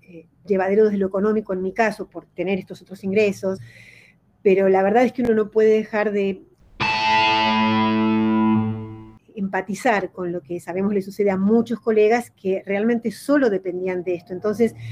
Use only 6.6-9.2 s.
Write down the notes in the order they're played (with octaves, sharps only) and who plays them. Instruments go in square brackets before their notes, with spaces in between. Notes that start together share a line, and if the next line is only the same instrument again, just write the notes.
[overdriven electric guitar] A2 A5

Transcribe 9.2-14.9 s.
empatizar con lo que sabemos le sucede a muchos colegas que realmente solo dependían de esto. Entonces,